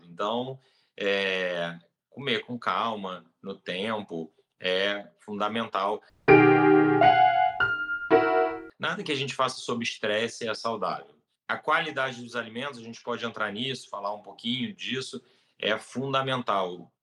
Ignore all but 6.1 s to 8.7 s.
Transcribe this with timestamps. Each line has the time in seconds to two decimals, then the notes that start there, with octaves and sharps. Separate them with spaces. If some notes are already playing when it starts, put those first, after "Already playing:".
6.28 B2 D#3 G4 G#4 D7
7.01 F5 F#5 G#5
7.60 F6
8.11 E4 F#4 A#4